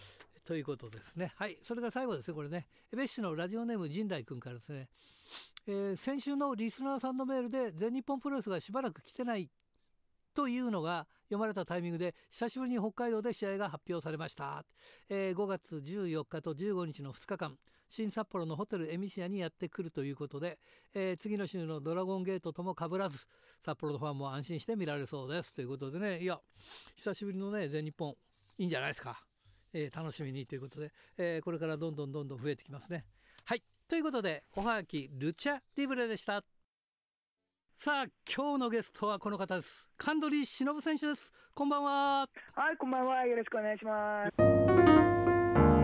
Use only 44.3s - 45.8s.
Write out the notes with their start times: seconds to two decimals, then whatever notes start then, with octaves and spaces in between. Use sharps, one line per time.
44.39 G#1 F#2 F3 D#5
44.68 F#4
44.77 F4
44.86 D#4
44.96 F4
45.27 F4
45.55 D#2 D3 G#3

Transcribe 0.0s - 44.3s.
ということですね。はい。それが最後ですね、これね。エベッシのラジオネーム陣来君からですね、えー、先週のリスナーさんのメールで全日本プロレスがしばらく来てないというのが読まれたタイミングで久しぶりに北海道で試合が発表されました、えー、5月14日と15日の2日間 新札幌のホテルエミシアにやってくるということで、えー、次の週のドラゴンゲートともかぶらず札幌のファンも安心して見られそうですということでね。いや久しぶりのね全日本いいんじゃないですか、えー、楽しみにということで、えこれからどんどんどんどん増えてきますね。はい。ということでおはがきルチャリブレでした。さあ今日のゲストはこの方です。カンドリ忍選手です。こんばんは。はいこんばんは。よろしくお願いします。